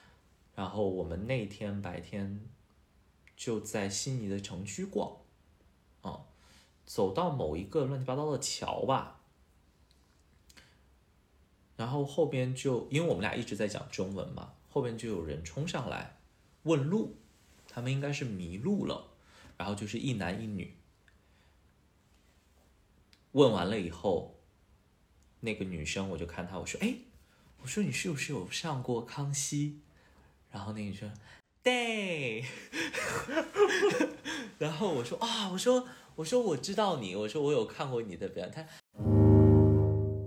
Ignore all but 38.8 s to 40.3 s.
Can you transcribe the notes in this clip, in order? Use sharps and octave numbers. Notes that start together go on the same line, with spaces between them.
D#2 G#2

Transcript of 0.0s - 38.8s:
然后我们那天白天就在悉尼的城区逛，啊、走到某一个乱七八糟的桥吧，然后后边就因为我们俩一直在讲中文嘛，后边就有人冲上来问路，他们应该是迷路了，然后就是一男一女。问完了以后，那个女生我就看她，我说：“哎，我说你是不是有上过康熙？”然后那女生对，然后我说啊，我说我说我知道你，我说我有看过你的表演，她